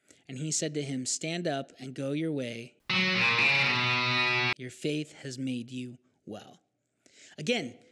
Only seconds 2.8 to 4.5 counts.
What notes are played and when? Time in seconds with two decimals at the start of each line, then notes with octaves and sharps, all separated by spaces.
2.90 F#3
3.14 A#2
3.38 C#3
3.63 B2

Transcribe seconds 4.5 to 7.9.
Your faith has made you well. Again,